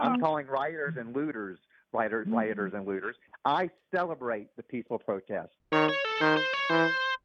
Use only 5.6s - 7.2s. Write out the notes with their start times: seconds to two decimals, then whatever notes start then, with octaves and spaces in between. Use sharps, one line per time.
5.72 D#3 C#5
5.89 C#5
6.04 A4
6.21 D#3 C5
6.37 C5
6.53 C#5
6.69 E3 C5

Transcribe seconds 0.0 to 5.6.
I'm calling rioters and looters rioters, mm-hmm. rioters and looters. I celebrate the peaceful protest.